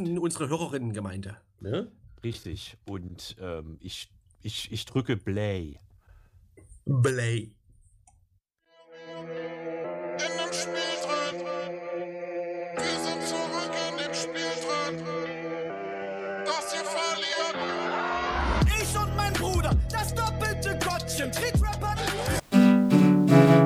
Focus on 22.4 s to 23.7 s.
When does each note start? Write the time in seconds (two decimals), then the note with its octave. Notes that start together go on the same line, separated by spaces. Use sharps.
22.52 G3 B3
22.91 D3 F#3
23.29 C#3 E3